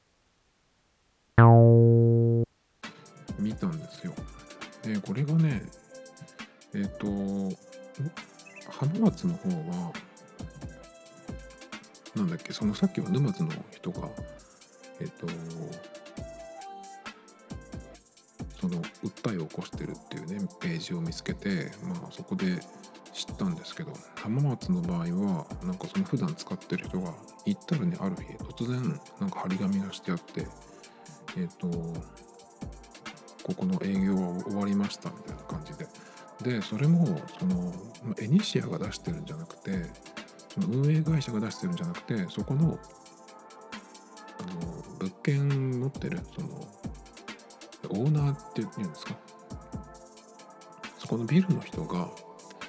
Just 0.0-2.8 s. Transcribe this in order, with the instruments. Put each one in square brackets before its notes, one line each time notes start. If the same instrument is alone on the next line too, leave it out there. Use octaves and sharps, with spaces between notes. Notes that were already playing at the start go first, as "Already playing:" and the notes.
[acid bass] A#2